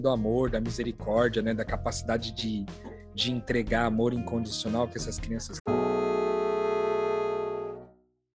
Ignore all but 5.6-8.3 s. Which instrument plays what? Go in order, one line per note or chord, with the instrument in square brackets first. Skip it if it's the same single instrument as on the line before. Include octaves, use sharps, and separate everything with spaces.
[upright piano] B1 B2 [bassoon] A3 [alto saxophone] G#4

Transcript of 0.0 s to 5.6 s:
do amor, da misericórdia, né, da capacidade de, de entregar amor incondicional que essas crianças